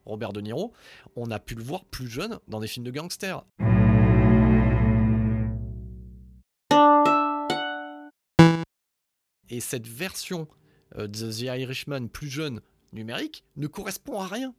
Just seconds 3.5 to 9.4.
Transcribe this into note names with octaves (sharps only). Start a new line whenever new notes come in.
B1 A2
D4
E5
F#5
E3